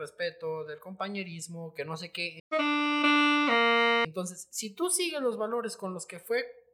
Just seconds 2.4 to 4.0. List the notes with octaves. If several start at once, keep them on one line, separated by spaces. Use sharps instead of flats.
D#4
D4
D4
A#3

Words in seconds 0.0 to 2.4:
respeto, del compañerismo, que no sé qué.